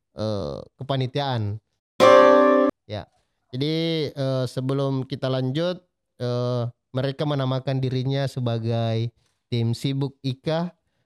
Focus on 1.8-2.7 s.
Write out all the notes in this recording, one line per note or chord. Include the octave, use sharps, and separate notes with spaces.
C4 D4 G4 A4 C#5 D5